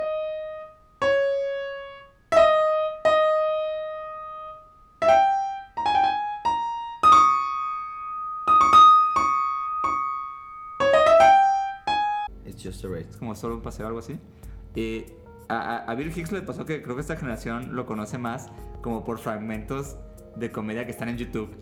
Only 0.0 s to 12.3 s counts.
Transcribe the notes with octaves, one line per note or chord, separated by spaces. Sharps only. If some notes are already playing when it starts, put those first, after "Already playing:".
Already playing: D#5
C#5
E5
D#5
D#5
E5
G5
A#5
G#5
G5
G#5
A#5
D#6
C#6
D#6
C#6
D#6
C#6
C#6
C#5
D#5
E5
G5
G#5